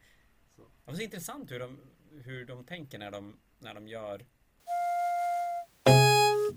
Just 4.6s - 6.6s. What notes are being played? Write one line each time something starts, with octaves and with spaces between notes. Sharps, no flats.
F5
C3 G#4 G#5